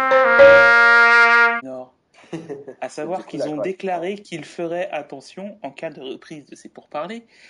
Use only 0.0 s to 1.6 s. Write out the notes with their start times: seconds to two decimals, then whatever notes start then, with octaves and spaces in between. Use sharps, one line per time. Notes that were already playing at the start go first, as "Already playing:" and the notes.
Already playing: C4
0.11 C5
0.25 A#3
0.39 C#5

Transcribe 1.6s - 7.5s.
Nord. À savoir qu'ils ont déclaré qu'ils feraient attention, en cas de reprise de ces pourparlers,